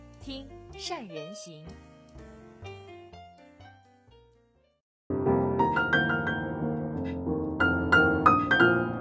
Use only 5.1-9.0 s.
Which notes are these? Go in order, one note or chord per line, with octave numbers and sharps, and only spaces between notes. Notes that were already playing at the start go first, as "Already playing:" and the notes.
Already playing: G1 F2 C3 G3
F2 C3 G3 A#3
D#2 A#5
F6
D#3 A#3 G6
F6
D#2 G6
D#3 A#3
F1
D#2 D#3
F1 F6
D#2 D#3 F6
A#1 D#6
G6
A#2 F3 F6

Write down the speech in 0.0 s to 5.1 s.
听善人行。